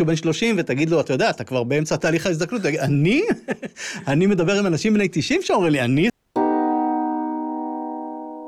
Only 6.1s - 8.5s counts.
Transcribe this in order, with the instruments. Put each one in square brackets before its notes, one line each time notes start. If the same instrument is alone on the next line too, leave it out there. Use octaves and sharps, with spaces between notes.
[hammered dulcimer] B3 D#4 G4